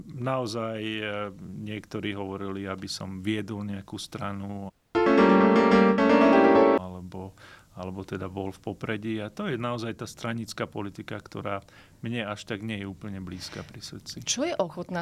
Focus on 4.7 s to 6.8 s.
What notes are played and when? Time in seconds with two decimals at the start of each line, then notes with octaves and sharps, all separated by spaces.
4.95 F4 A4
5.06 A3 C#4
5.18 G3 A#3
5.29 G3
5.40 A3
5.56 G3 A#3
5.71 G3 A#3
5.98 A3 C#4
6.09 A#3 D4
6.21 C#4 E4
6.33 E4 G4
6.44 G4 A#4
6.55 A4 C#5